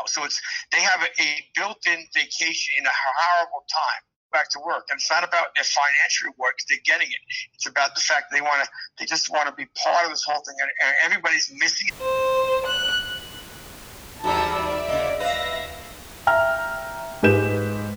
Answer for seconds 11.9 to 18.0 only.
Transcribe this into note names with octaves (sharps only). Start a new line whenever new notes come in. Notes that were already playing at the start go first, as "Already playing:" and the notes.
C5
F#6
D#2 G#2 E3 G3 F#4 A5 A#5 E6
D5 E5
C#3 A#3 D#5
B4 E5 F5 A#6
E5 G5 A#5 F6
G#2 G#3 G4 B4 G6 E7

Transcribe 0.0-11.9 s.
So it's they have a, a built-in vacation in a horrible time back to work. And it's not about their financial because they're getting it. It's about the fact they want to, they just want to be part of this whole thing. And, and everybody's missing